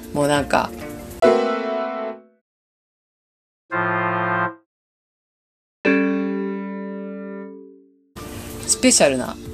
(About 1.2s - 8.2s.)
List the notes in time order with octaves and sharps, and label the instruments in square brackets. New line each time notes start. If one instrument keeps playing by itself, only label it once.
[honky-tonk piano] A3 A#3 C4 F#4 B4 E5
[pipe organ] A2 F3 F4 C5
[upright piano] G3 [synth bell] C#4 G4 A4